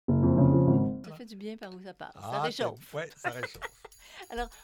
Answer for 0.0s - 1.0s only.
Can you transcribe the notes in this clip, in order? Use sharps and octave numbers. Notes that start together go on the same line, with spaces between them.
F#1
F2
C#3
F3
G#1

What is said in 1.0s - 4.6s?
Ça fait du bien par où ça passe. ça ah, réchauffe. Oui, ça réchauffe. Alors,